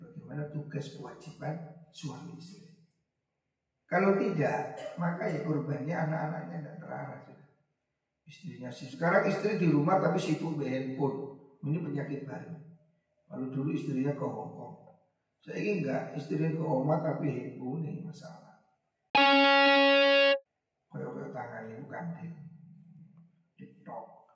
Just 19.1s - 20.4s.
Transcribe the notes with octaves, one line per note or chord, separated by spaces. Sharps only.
C#5 G#5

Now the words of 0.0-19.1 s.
bagaimana tugas kewajiban suami istri. Kalau tidak maka ya korbannya anak-anaknya tidak terarah istrinya sih sekarang istri di rumah tapi sibuk di handphone. Ini penyakit baru. Lalu dulu istrinya ke Hongkong saya ingin enggak istrinya ke Oma tapi handphone ini masalah.